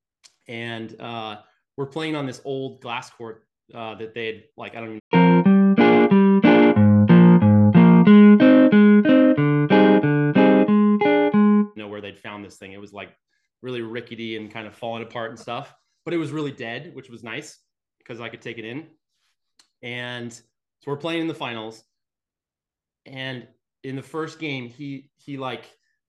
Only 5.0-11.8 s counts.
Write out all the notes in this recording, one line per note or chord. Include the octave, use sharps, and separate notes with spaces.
F3 C4 F4 A#4
G3
A#3 D4 F4 G#4
G3
A#3 D4 F4 G#4
G#2
F3 A#3
G#2
F3 A#3
G#3
C4 D#4
G#3
C4 D#4
D3
G3 C4 D#4 G#4
D3
G3 C4 D#4 G#4
G#3
D4 G#4
G#3